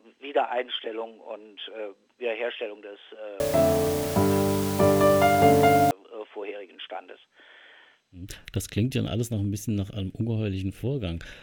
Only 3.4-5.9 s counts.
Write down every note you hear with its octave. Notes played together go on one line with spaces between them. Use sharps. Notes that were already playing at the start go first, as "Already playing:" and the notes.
Already playing: F2 D3 A3 C#5 D5
F2 D3 A3 E5
G2 D3 G3
G2 D3 G3 D5
D5
F5
G2 D3 A3 C#4 F5
F5